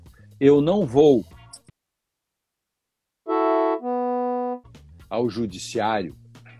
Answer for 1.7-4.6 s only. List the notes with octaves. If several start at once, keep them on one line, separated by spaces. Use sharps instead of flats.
E4 F#4 A4 E5
B3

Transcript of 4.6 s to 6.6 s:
ao judiciário